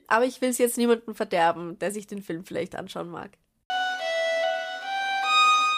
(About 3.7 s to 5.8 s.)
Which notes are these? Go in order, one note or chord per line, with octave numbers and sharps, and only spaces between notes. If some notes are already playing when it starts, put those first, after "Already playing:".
Already playing: F#5
E5
F#5
G5
D#6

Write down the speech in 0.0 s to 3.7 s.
Aber ich will es jetzt niemandem verderben, der sich den Film vielleicht anschauen mag.